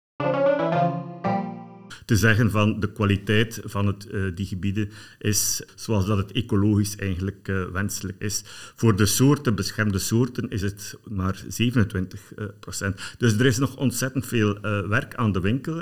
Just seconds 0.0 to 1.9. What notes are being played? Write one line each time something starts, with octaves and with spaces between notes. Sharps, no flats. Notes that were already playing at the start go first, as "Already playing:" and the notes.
C#3 F3 D4
C#4
D4
E3 E4
C#3 E3 F3 F4
A#2 F3 G3 G4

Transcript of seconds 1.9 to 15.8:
te zeggen van de kwaliteit van het, die gebieden is zoals dat het ecologisch eigenlijk wenselijk is. Voor de soorten, beschermde soorten, is het maar 27 procent. Dus er is nog ontzettend veel werk aan de winkel.